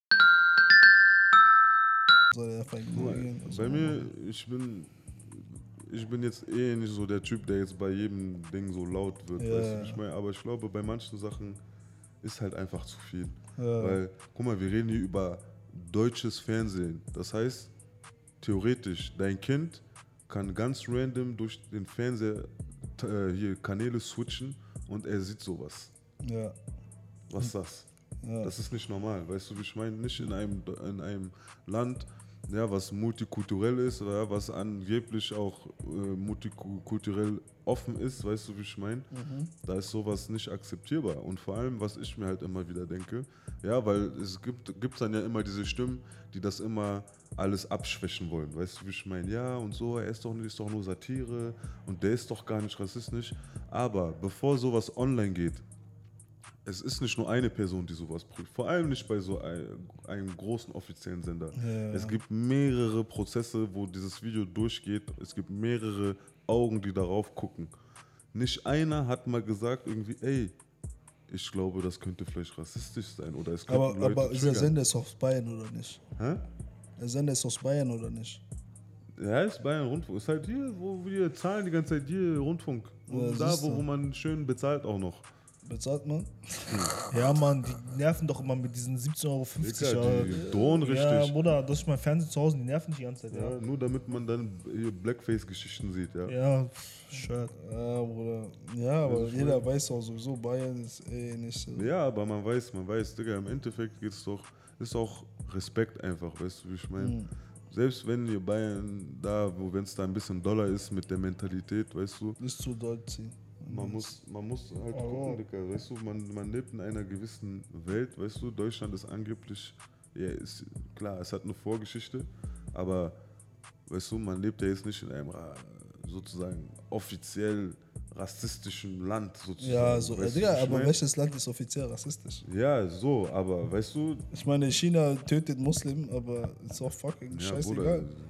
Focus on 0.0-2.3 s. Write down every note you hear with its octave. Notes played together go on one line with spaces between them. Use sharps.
G6
F6
G6
A6
G6
E6
F6